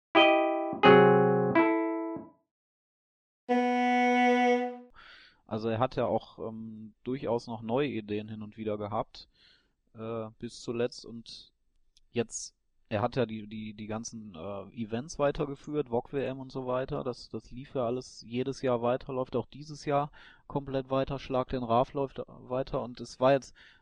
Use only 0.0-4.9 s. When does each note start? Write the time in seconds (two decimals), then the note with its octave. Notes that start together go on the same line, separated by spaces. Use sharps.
0.15 E4 G4 D#5
0.83 C3 F#3 C4 G#4
1.55 E4 A4
3.50 B3